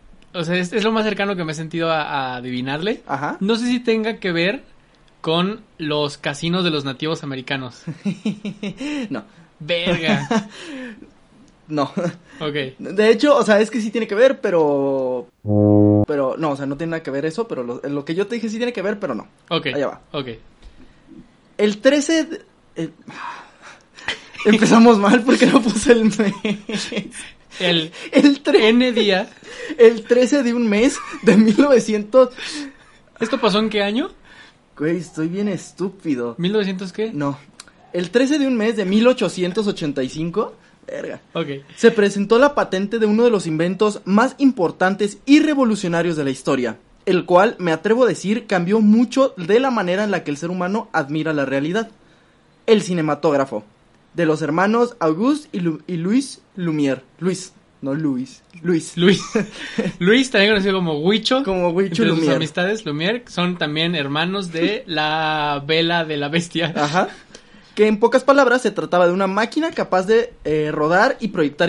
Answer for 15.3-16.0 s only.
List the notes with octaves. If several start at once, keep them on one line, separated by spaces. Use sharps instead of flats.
G#2